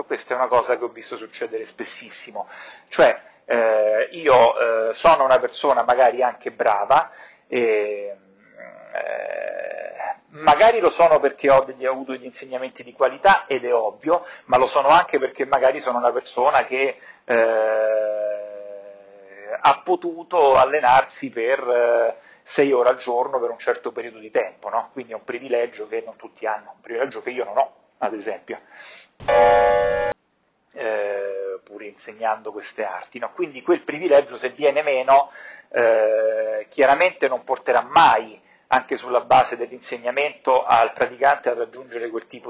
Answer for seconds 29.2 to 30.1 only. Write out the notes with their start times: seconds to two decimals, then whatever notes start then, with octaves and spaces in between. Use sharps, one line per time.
29.28 B4 C#5 D5 F5 G#5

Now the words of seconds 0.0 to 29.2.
Questa è una cosa che ho visto succedere spessissimo. Cioè, eh, io eh, sono una persona magari anche brava, e, eh, magari lo sono perché ho, degli, ho, avuto degli insegnamenti di qualità ed è ovvio, ma lo sono anche perché magari sono una persona che eh, ha potuto allenarsi per eh, sei ore al giorno per un certo periodo di tempo, no? quindi è un privilegio che non tutti hanno, un privilegio che io non ho, ad esempio